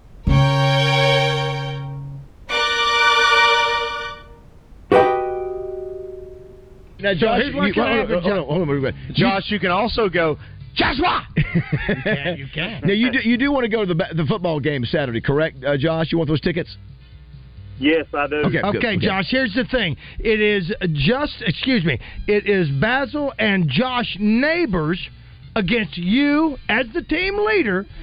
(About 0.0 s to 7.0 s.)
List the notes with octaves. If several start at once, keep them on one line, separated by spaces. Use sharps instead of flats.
C#3 A#4 C#5 G5
A#4 D5 D6 F#6
F#4 G4 B4 D#5 G5